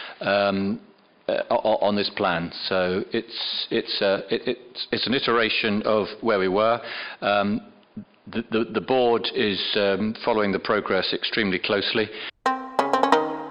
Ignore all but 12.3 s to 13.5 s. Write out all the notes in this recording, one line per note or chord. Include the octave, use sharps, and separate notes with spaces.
C4
C#3 C#4
C4
C#4
D#3 D#4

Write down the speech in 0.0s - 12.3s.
Um, uh, on this plan. So it's it's uh, it, it's it's an iteration of where we were. Um, the, the, board is um, following the progress extremely closely,